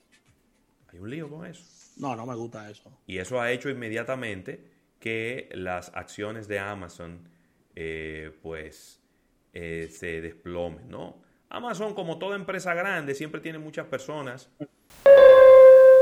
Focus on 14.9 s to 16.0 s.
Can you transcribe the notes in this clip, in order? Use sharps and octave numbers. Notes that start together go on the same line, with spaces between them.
C#5
C5
C5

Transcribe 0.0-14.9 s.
Hay un lío con eso. No, no me gusta eso. Y eso ha hecho inmediatamente que las acciones de Amazon eh, pues eh, se desplomen, ¿no? Amazon, como toda empresa grande, siempre tiene muchas personas